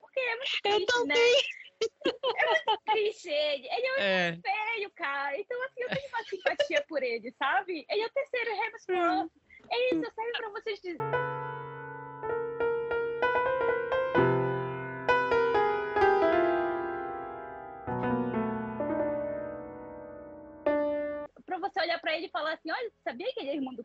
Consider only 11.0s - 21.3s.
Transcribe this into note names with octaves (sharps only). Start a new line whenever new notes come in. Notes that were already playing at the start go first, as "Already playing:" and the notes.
Already playing: C#3 A4 A#4
B4
A4
A#4
A#4
A#4
B4
B4
C5
A#4
B4
C5
C3 F3 B4
B4
A#4
G#4
G#4
G4
E4
F4
B2 F#3 B3
B3
A#3
A3
D4
D#4
D4
D4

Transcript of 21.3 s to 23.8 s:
pra você olhar pra ele e falar assim, olha, sabia que ele é irmão do